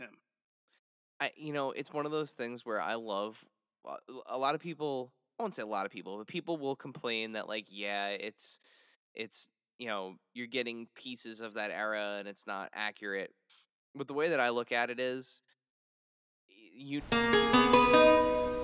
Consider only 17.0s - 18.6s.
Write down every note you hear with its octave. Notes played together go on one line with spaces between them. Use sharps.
A#3
G#4
B3
B4
D#4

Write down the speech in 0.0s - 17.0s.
him. I you know, it's one of those things where I love uh, a lot of people, I won't say a lot of people, but people will complain that like, yeah, it's it's you know, you're getting pieces of that era and it's not accurate. But the way that I look at it is you